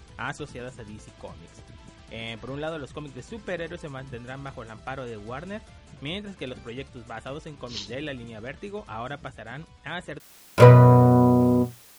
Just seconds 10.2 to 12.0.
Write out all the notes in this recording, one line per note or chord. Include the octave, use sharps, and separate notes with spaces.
F#2 B2 B4